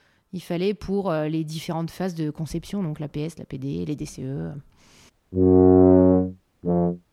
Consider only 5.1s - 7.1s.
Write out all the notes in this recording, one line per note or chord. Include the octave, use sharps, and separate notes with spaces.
F#2
F2